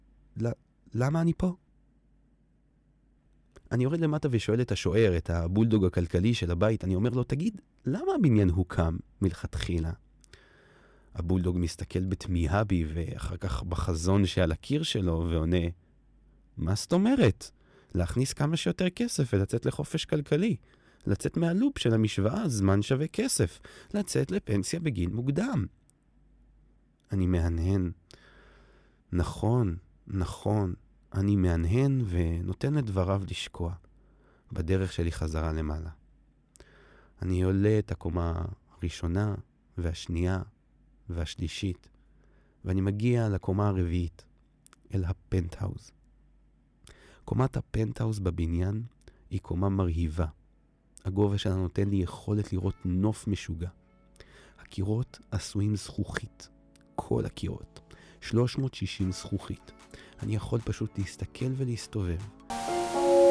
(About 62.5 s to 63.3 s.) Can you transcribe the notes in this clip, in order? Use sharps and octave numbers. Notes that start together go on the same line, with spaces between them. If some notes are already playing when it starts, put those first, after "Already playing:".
Already playing: A#3 G5
F3 F5
C#4 E5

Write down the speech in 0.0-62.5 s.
למה אני פה? אני יורד למטה ושואל את השוער, את הבולדוג הכלכלי של הבית, אני אומר לו, תגיד, למה הבניין הוקם מלכתחילה? הבולדוג מסתכל בתמיהה בי ואחר כך בחזון שעל הקיר שלו ועונה, מה זאת אומרת? להכניס כמה שיותר כסף ולצאת לחופש כלכלי. לצאת מהלופ של המשוואה זמן שווה כסף. לצאת לפנסיה בגין מוקדם. אני מהנהן. נכון, נכון, אני מהנהן ונותן לדבריו לשקוע בדרך שלי חזרה למעלה. אני עולה את הקומה הראשונה והשנייה והשלישית, ואני מגיע לקומה הרביעית, אל הפנטהאוז. קומת הפנטהאוז בבניין היא קומה מרהיבה. הגובה שלה נותן לי יכולת לראות נוף משוגע. הקירות עשויים זכוכית, כל הקירות, 360 זכוכית. אני יכול פשוט להסתכל ולהסתובב